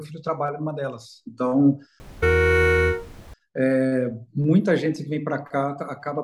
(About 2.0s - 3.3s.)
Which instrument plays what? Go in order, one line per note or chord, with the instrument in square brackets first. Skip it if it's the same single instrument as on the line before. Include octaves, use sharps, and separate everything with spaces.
[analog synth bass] E2 [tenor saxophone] F#4 [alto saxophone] A#4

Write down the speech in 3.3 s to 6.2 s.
é, muita gente que vem para cá acaba